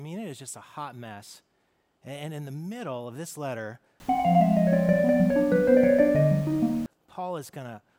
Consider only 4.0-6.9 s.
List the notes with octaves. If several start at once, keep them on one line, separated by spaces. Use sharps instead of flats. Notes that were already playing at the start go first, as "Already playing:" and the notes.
C4 F#5
F#5
F3 F5
F5
G#3 E5
F3 D#5
C#5
C4 D5
F#3 D5
B3 D5
F#3
C#5
D4
F#3 B4
B3 C5
D5
F#3 C#5
D4 D5
D3 D#5
F#3
D#4
A#3